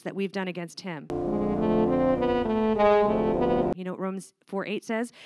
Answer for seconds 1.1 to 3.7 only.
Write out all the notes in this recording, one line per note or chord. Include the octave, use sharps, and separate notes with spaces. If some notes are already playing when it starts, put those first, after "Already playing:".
Already playing: F2 D3 F3
G#3
A3
C4
B3
A3
G#3
D2 C3 F3 A3
B3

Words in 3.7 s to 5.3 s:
You know what Romans 4 8 says?